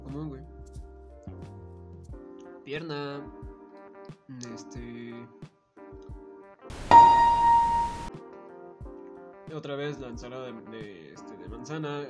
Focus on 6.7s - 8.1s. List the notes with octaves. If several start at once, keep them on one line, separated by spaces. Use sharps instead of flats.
A#5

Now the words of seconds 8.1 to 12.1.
Otra vez la ensalada de, de, este, de manzana.